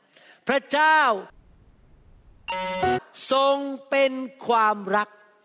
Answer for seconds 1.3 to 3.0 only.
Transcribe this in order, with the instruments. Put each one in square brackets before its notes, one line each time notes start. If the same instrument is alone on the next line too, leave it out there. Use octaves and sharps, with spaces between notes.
[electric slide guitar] C#5 A#5
[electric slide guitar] C3 B3 [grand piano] F#4